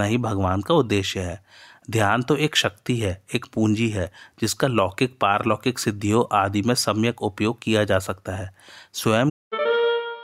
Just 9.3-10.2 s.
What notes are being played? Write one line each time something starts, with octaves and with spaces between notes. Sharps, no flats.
A4
D5
A#4